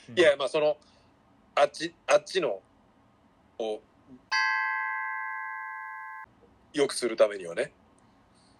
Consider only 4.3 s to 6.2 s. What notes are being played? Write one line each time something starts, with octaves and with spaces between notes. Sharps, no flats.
A5 C6 G6 G#6 B6 C7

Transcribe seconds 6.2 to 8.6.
良くするためにはね。